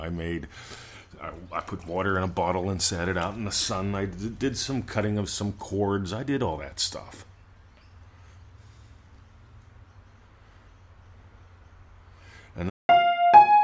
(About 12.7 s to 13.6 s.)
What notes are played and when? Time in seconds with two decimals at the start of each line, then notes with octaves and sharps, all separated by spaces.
12.89 F5
13.34 G#5